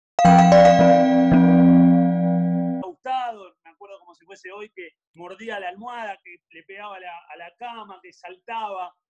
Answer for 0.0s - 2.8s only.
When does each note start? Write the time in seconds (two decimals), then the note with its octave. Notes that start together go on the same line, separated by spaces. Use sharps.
0.19 F5
0.25 F3 C4 G5
0.38 F5
0.52 D5
0.65 F5
0.79 F3 C4
1.32 F3 C4